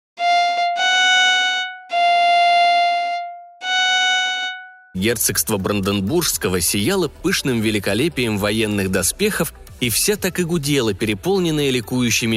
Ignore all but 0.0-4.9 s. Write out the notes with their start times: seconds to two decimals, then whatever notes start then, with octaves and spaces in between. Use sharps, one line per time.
0.20 F5
0.78 F#5
1.93 F5
3.64 F#5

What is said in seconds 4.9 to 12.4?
герцогства Бранденбургского сияла пышным великолепием военных доспехов и вся так и гудела, переполненная ликующими